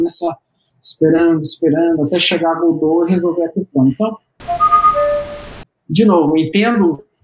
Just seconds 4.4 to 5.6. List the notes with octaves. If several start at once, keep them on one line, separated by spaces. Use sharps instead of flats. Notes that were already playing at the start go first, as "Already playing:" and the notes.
F5
D#6
D#6
D#6
D5